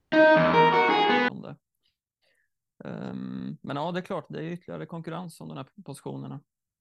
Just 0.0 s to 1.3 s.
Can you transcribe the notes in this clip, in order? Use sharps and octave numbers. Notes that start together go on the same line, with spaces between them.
D#4
E2
A#4
F#4
G#4
B3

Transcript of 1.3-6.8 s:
Um, ehm, men ja, det är klart, det är ytterligare konkurrens om de här positionerna.